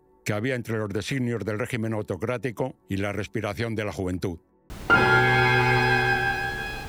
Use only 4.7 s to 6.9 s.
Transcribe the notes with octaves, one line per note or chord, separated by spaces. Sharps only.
B2 A4 G5 G#5 F6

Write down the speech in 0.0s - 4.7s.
que había entre los designios del régimen autocrático y la respiración de la juventud.